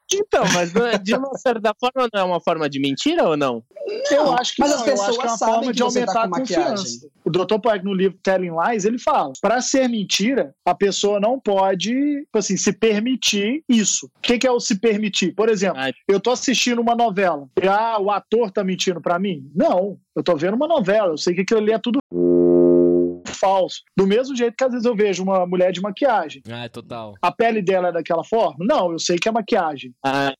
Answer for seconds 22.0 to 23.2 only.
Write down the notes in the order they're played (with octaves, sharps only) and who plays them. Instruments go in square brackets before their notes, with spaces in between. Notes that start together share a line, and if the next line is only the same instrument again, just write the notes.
[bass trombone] F2